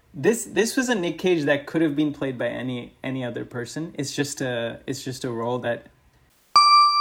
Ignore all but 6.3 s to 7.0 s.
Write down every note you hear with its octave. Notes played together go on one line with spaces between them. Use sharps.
D6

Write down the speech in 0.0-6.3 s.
this this was a Nick Cage that could have been played by any any other person. It's just a it's just a role that